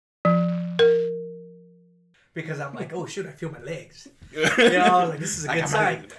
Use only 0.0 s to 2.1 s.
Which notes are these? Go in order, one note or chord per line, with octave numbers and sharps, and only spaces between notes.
F3
A#4